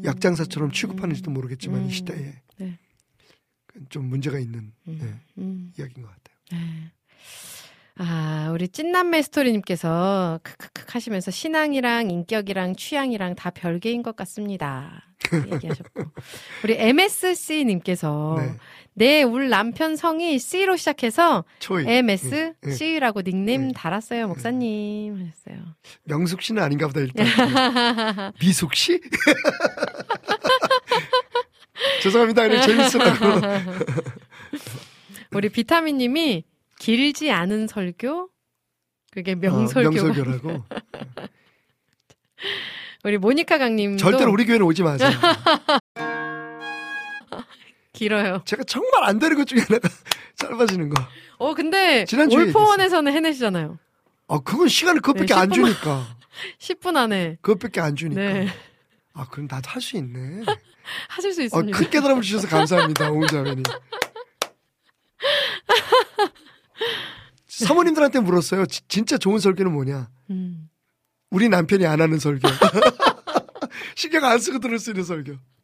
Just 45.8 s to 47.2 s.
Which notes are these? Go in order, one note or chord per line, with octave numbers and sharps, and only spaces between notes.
D#3 A#3
G#5